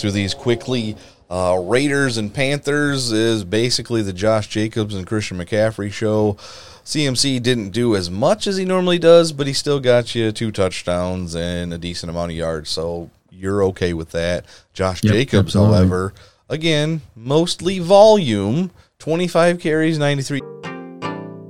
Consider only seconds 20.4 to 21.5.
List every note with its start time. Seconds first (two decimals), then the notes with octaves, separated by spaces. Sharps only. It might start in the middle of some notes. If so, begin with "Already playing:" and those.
Already playing: D3 G3 A#3
20.63 F3 C4 G4
21.02 A2 E3 G3 D4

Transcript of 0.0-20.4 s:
through these quickly. Uh, Raiders and Panthers is basically the Josh Jacobs and Christian McCaffrey show. CMC didn't do as much as he normally does, but he still got you two touchdowns and a decent amount of yards. So you're okay with that. Josh Yep, Jacobs, absolutely. however, again, mostly volume 25 carries, 93